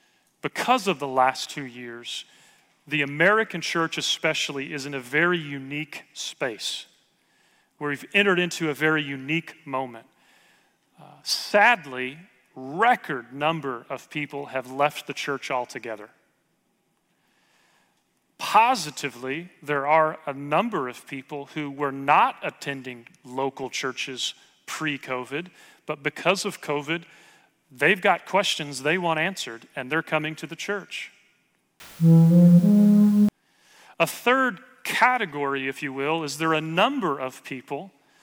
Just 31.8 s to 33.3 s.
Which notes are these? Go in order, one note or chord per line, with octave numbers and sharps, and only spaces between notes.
E3
F3
G#3